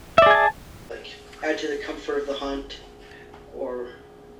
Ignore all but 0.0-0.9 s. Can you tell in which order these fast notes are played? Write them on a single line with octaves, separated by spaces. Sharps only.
E5 D5 G#4 G#5 A5